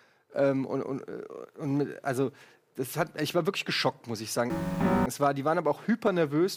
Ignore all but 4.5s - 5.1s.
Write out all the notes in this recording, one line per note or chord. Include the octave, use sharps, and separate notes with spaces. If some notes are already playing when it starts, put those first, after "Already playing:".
Already playing: F#2 E3
G2 F#3 B3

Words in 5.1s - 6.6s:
Es war, die waren aber auch hyper nervös.